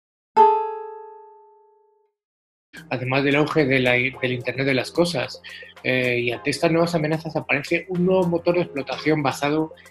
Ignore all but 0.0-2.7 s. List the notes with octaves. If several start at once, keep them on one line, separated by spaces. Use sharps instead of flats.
G#4 A4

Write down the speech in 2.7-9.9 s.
además del auge de del Internet de las Cosas. Eh, y ante estas nuevas amenazas aparece un nuevo motor de explotación basado